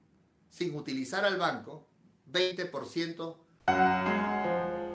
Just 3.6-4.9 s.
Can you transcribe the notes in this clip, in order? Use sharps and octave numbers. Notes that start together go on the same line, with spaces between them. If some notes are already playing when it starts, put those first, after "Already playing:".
F#2 F#5
G#3
F3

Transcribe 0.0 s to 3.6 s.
sin utilizar al banco, 20%